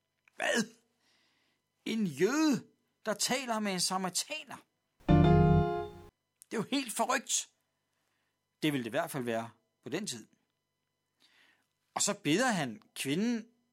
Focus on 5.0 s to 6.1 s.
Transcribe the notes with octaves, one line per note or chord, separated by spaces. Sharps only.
F#1 F2 D#3 F#3 D4 F4
F4 G#4